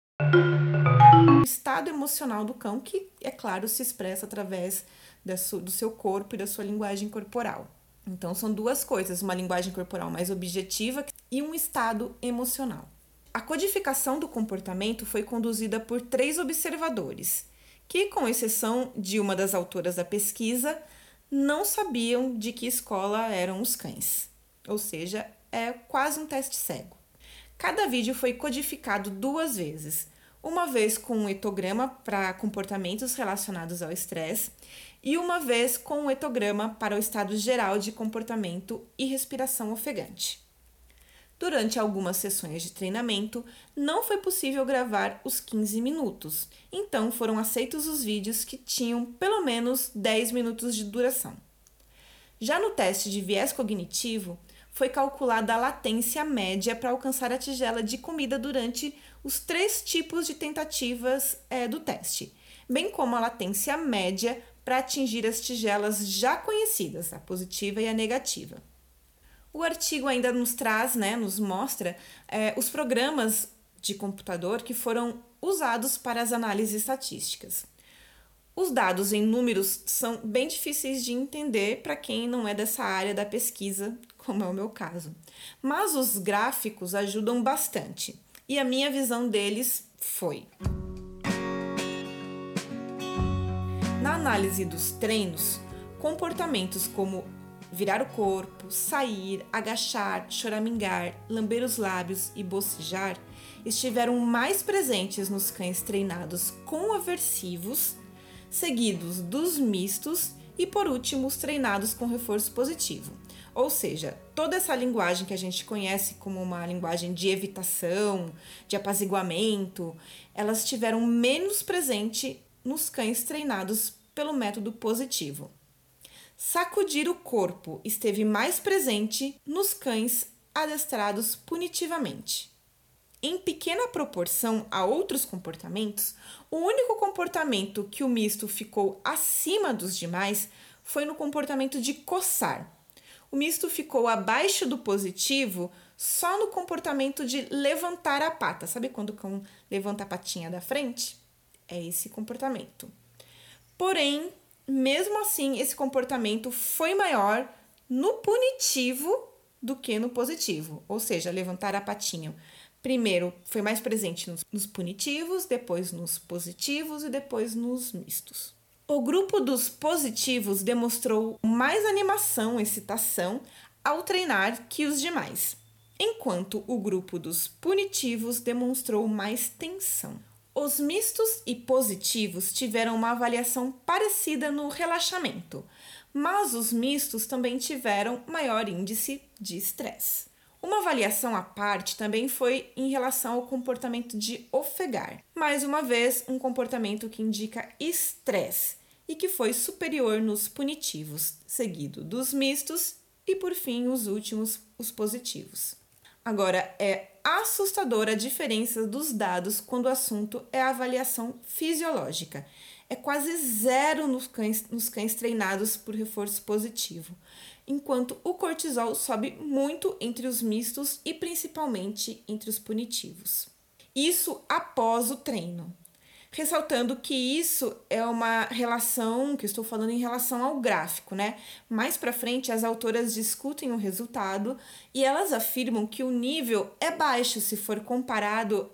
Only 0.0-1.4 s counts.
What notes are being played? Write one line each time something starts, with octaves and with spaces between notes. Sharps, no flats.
D3
F4
D3
D3
B2
G#5
E4
C#4